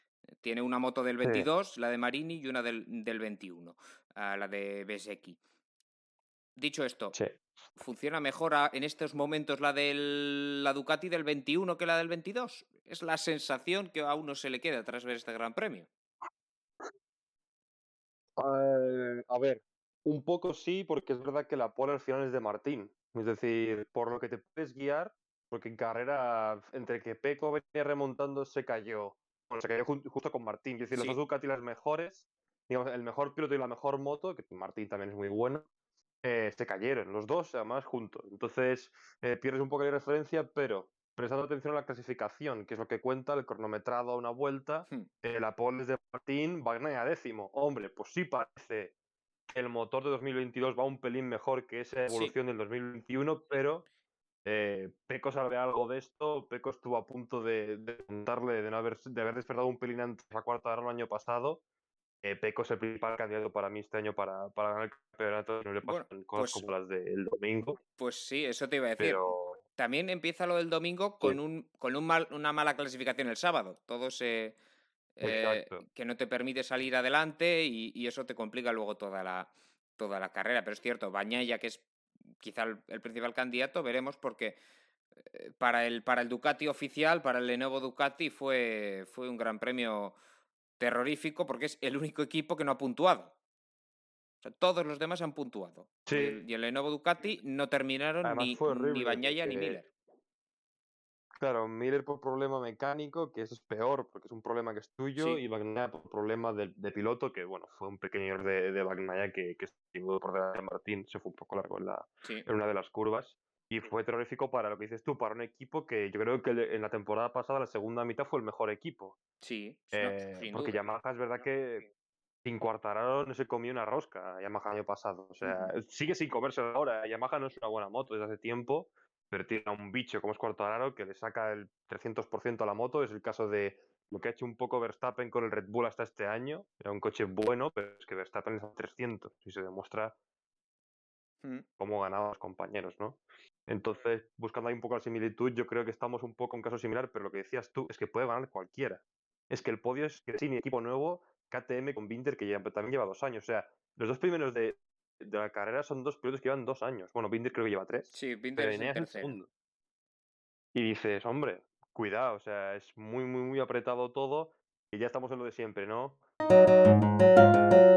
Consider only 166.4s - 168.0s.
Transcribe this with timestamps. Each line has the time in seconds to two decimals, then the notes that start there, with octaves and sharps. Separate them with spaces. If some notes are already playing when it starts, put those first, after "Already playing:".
Already playing: D#4 D#5
166.50 F#3
166.67 F#3
166.85 G#2
167.02 G#2
167.19 F#3
167.36 G#2 F4 F5
167.54 G#2
167.71 F#3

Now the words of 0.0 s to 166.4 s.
eh, tiene una moto del 22, sí. la de Marini, y una del, del 21, uh, la de Besecchi. Dicho esto, sí. ¿funciona mejor a, en estos momentos la de la Ducati del 21 que la del 22? Es la sensación que a uno se le queda tras ver este Gran Premio. Uh, a ver, un poco sí, porque es verdad que la pole al final es de Martín. Es decir, por lo que te puedes guiar, porque en carrera, entre que Peco venía remontando, se cayó. Bueno, se cayó justo con Martín. Es decir, sí. los dos Ducati las mejores, digamos, el mejor piloto y la mejor moto, que Martín también es muy bueno, eh, se cayeron, los dos además juntos. Entonces, eh, pierdes un poco de referencia, pero prestando atención a la clasificación, que es lo que cuenta el cronometrado a una vuelta, hmm. eh, la pole es de Martín, Wagner a décimo. Hombre, pues sí parece que el motor de 2022 va un pelín mejor que esa evolución sí. del 2021, pero Eh, Peco sabe algo de esto. Peco estuvo a punto de, de contarle de, no haber, de haber despertado un pelín antes la cuarta hora el año pasado. Eh, Peco es el principal candidato para mí este año para, para ganar el campeonato. No le pasan Bueno, cosas pues- como las del domingo. Pues sí, eso te iba a decir. Pero También empieza lo del domingo con, Sí. un, con un mal- una mala clasificación el sábado. Todo se. eh, que no te permite salir adelante y, y eso te complica luego toda la, toda la carrera. Pero es cierto, Bañaya, que es quizá el, el principal candidato, veremos porque eh, para el, para el Ducati oficial, para el Lenovo Ducati, fue, fue un gran premio terrorífico porque es el único equipo que no ha puntuado. O sea, todos los demás han puntuado. Sí. Y, el, y el Lenovo Ducati no terminaron Además ni, horrible ni Bañaya ni porque- Miller. Claro, Miller por problema mecánico, que eso es peor porque es un problema que es tuyo, Sí. y Bagnaia por problema de, de piloto, que bueno, fue un pequeño error de, de Bagnaia que, que estuvo por delante de Martín, se fue un poco largo en, la, Sí. en una de las curvas. Y fue terrorífico para lo que dices tú, para un equipo que yo creo que en la temporada pasada, la segunda mitad, fue el mejor equipo. Sí, no, Eh, sin porque duda. Yamaha es verdad que sin Cuartararo no se comió una rosca Yamaha el año pasado. O sea, sigue sin comerse ahora. Yamaha no es una buena moto desde hace tiempo, pero tiene a un bicho como es Cuartararo que le saca el 300% a la moto. Es el caso de lo que ha hecho un poco Verstappen con el Red Bull hasta este año. Era un coche bueno, pero es que Verstappen es a 300 y se demuestra Mm, cómo ganaban los compañeros, ¿no? Entonces, buscando ahí un poco la similitud, yo creo que estamos un poco en caso similar, pero lo que decías tú es que puede ganar cualquiera. Es que el podio es que sin equipo nuevo, KTM con Winter, que ya- también lleva dos años. O sea, los dos primeros de, de la carrera son dos pilotos que llevan dos años. Bueno, Winter creo que lleva tres, Sí, Binder es el tercero. segundo. Y dices, hombre, cuidado, o sea, es muy, muy, muy apretado todo. Y ya estamos en lo de siempre, ¿no?